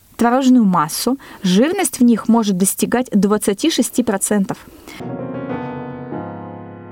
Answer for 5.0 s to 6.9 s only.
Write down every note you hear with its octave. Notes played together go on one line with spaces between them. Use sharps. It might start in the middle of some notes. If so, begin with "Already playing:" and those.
Already playing: F1 E2 B2 F#3 A#3
C#4
C4
C#4
F#1 F2 D3 B3
G#2 F3 G#3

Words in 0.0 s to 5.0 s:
творожную массу, жирность в них может достигать 26%.